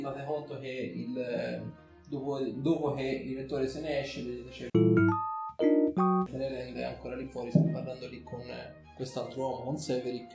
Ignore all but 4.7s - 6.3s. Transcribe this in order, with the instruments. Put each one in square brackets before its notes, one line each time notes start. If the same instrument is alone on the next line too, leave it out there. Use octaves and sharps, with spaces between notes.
[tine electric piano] A#2 E3 G3 E4 F4 A4
G#2 F#3 E4 F6
A5 D#6
D4 D#4 F4 A#4 D#5
F#3 F#4 G5 C#6 D#6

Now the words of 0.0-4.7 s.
fate conto che il, dopo, dopo che il rettore se ne esce, vedete c'è